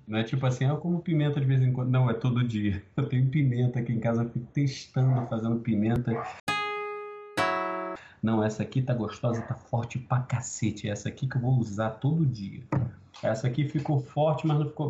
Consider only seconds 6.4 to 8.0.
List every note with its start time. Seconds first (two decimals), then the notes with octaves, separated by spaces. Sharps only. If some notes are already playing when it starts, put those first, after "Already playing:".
6.48 G#4
7.37 F#3 E4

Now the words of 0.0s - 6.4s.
Não é tipo assim, eu como pimenta de vez em quando. Não, é todo dia. Eu tenho pimenta aqui em casa, eu fico testando, fazendo pimenta.